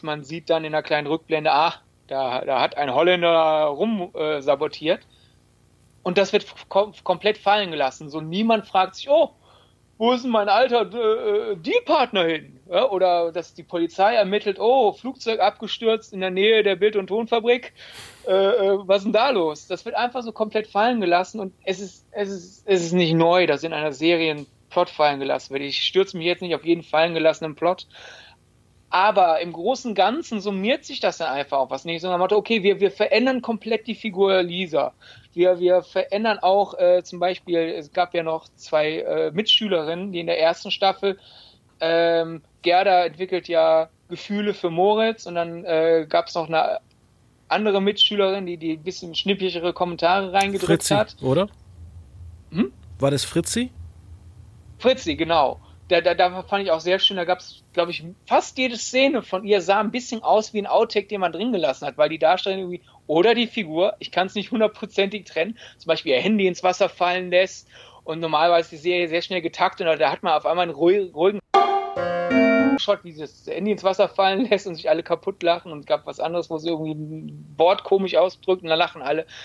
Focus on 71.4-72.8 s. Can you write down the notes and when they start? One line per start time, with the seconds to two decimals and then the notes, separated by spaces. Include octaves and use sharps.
71.54 G4 F5 G5
71.97 F3 C#5
72.30 A3 C4 A#4
72.59 C#4